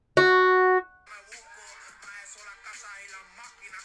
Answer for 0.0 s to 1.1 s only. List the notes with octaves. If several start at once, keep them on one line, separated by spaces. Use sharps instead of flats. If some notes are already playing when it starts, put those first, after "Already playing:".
F#4